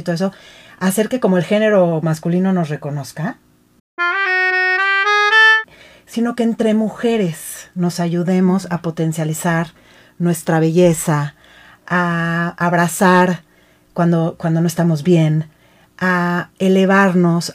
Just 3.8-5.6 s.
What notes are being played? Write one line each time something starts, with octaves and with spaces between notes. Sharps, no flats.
F4
G4
F#4
F#4
G4
G#4
A4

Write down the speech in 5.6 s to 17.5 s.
sino que entre mujeres nos ayudemos a potencializar nuestra belleza, a abrazar cuando, cuando no estamos bien, a elevarnos,